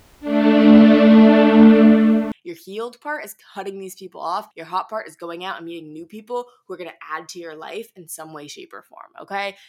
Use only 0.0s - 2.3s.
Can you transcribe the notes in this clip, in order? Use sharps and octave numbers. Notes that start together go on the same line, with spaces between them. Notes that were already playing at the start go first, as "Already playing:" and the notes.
A3 D4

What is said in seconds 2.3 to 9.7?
Your healed part is cutting these people off. Your hot part is going out and meeting new people who are to add to your life in some way, shape, or form. Okay.